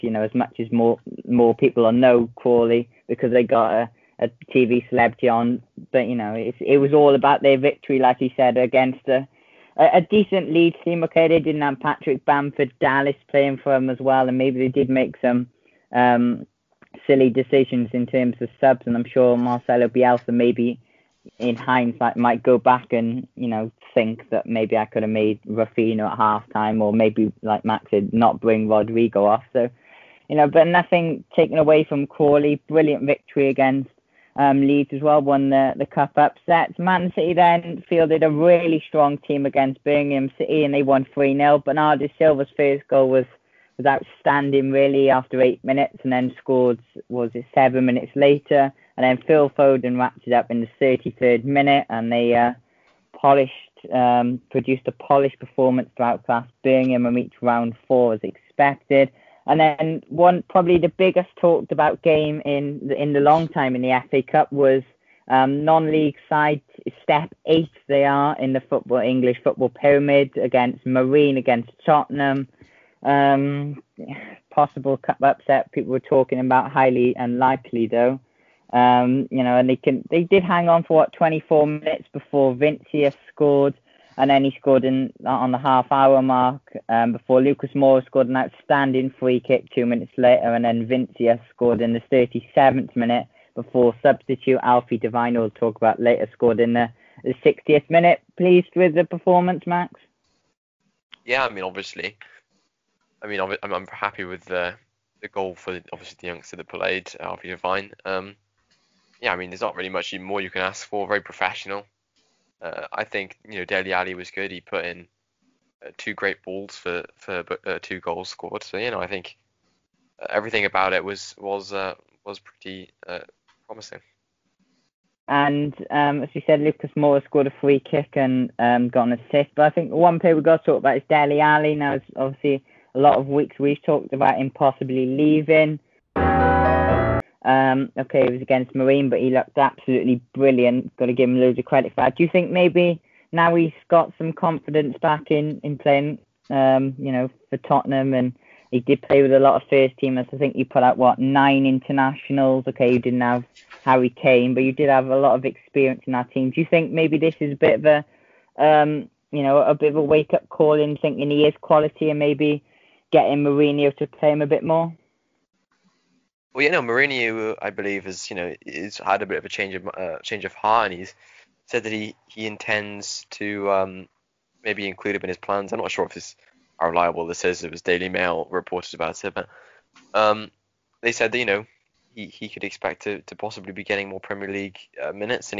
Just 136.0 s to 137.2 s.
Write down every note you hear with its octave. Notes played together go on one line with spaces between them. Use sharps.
E2 D#3 F#3 C#4 G#4
B4
C#5
D#5
A#1 A#2 F#3 E5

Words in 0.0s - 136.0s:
You know, as much as more more people will know Crawley because they got a, a TV celebrity on, but you know, it, it was all about their victory, like he said, against a a, a decent Leeds team. Okay, they didn't have Patrick Bamford Dallas playing for them as well, and maybe they did make some um, silly decisions in terms of subs. And I'm sure Marcelo Bielsa maybe in hindsight might go back and you know think that maybe I could have made Raphinha at half time, or maybe like Max said, not bring Rodrigo off. So you know, but nothing taken away from Crawley. Brilliant victory against um, Leeds as well, won the, the cup upsets. Man City then fielded a really strong team against Birmingham City and they won 3 0. Bernardo Silva's first goal was, was outstanding, really, after eight minutes and then scored, was it seven minutes later? And then Phil Foden wrapped it up in the 33rd minute and they uh, polished, um, produced a polished performance to outclass Birmingham and reached round four as expected. And then one probably the biggest talked about game in the, in the long time in the FA Cup was um, non-league side step eight. They are in the football English football pyramid against Marine against Tottenham. Um, possible cup upset. People were talking about highly unlikely though. Um, you know, and they can they did hang on for what 24 minutes before Vinicius scored and then he scored in on the half hour mark um, before Lucas Moura scored an outstanding free kick two minutes later, and then Vinicius scored in the 37th minute before substitute Alfie Devine, we'll talk about later, scored in the, the 60th minute. Pleased with the performance, Max? Yeah, I mean, obviously, I mean, I'm, I'm happy with the the goal for obviously the youngster that played Alfie Devine. Um, yeah, I mean, there's not really much more you can ask for. Very professional. Uh, I think you know Dele Alli was good. He put in uh, two great balls for for uh, two goals scored. So you know I think uh, everything about it was was uh, was pretty uh, promising. And um, as you said, Lucas Moura scored a free kick and um, got an assist. But I think one player we've got to talk about is Dele Alli. Now, it's obviously a lot of weeks we've talked about him possibly leaving.